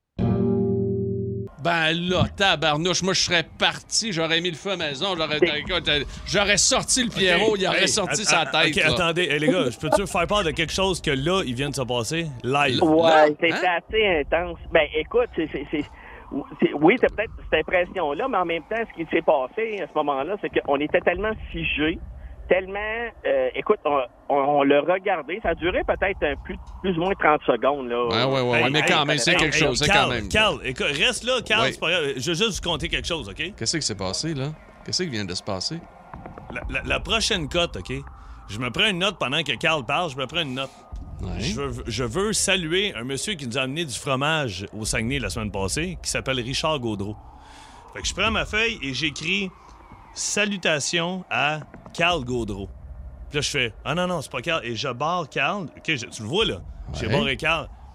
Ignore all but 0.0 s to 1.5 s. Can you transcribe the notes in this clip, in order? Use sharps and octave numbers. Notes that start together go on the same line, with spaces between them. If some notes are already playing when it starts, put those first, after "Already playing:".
F#2 A#2 G3